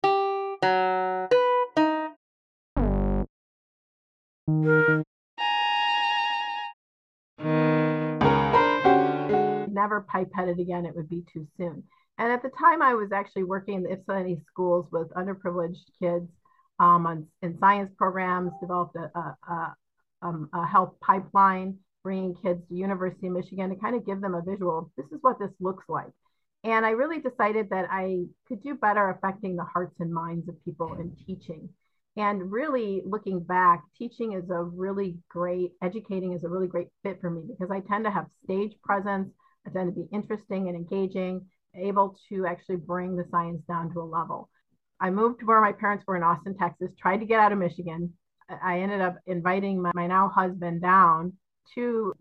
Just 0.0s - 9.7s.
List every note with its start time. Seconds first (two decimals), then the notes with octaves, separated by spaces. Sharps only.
0.04 G4
0.62 F#3
1.31 B4
1.77 D#4
2.77 G1
4.48 D#3
4.64 A#4
4.88 D#3
5.39 G#5 A#5
7.42 D#3 B3
8.21 C#2 C#4 A#4
8.53 D4 A#4 C5 B5
8.84 D3 C#4 F#4 G4
9.29 G#3 F#4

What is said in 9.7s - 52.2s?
never pipetted again, it would be too soon. And at the time, I was actually working in the Ypsilanti schools with underprivileged kids um, on, in science programs, developed a, a, a, um, a health pipeline, bringing kids to University of Michigan to kind of give them a visual. This is what this looks like. And I really decided that I could do better affecting the hearts and minds of people in teaching. And really looking back, teaching is a really great, educating is a really great fit for me because I tend to have stage presence. I tend to be interesting and engaging, able to actually bring the science down to a level. I moved to where my parents were in Austin, Texas, tried to get out of Michigan. I ended up inviting my, my now husband down to,